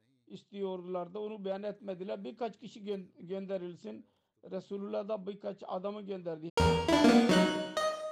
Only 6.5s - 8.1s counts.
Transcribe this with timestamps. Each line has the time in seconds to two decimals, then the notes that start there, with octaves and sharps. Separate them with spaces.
6.57 E2 A#4
6.88 D4 E4
7.04 A#3 B3
7.29 F#3 D#4 F#6
7.77 D#5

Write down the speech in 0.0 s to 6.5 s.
istiyorlardı onu beyan etmediler. Birkaç kişi gö- gönderilsin. Resulullah da birkaç adamı gönderdi.